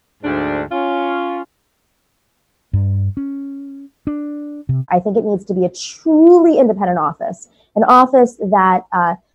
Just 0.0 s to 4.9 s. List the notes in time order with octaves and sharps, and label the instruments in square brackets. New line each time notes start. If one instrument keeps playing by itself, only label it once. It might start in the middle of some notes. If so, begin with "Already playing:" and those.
[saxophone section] D2 G#2 D4
C#4 F4
[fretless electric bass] G2
C#4
D4
C3